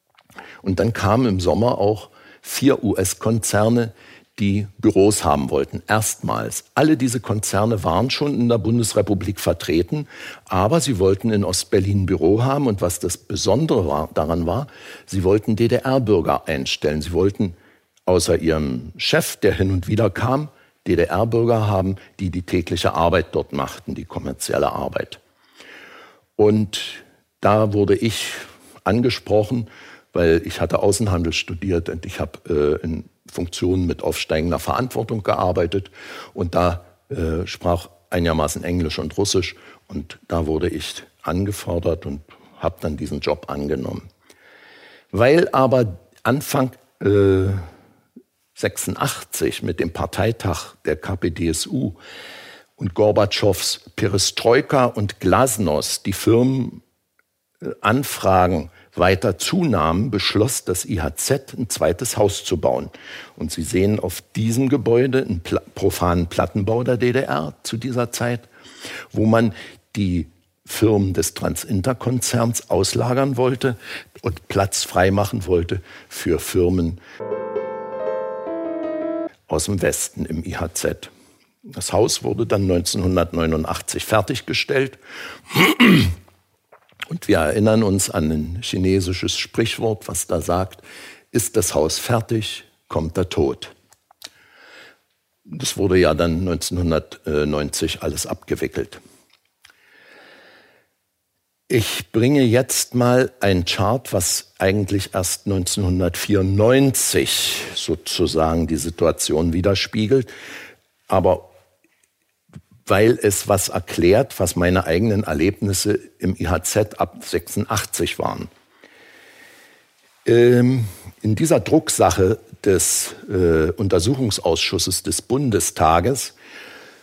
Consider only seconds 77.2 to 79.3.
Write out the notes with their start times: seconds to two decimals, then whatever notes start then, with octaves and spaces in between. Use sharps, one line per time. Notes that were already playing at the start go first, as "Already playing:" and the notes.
Already playing: A2 G3 A4 B4 C5 D#5
77.31 A4 C5
77.56 A4 C5
77.92 C5
77.99 D#5
78.06 A4 C5
78.46 E4
78.65 D#4
78.83 D#4
79.01 E4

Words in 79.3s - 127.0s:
aus dem Westen im IHZ. Das Haus wurde dann 1989 fertiggestellt. Und wir erinnern uns an ein chinesisches Sprichwort, was da sagt, ist das Haus fertig, kommt der Tod. Das wurde ja dann 1990 alles abgewickelt. Ich bringe jetzt mal ein Chart, was eigentlich erst 1994 sozusagen die Situation widerspiegelt, aber weil es was erklärt, was meine eigenen Erlebnisse im IHZ ab 86 waren. Ähm, in dieser Drucksache des äh, Untersuchungsausschusses des Bundestages,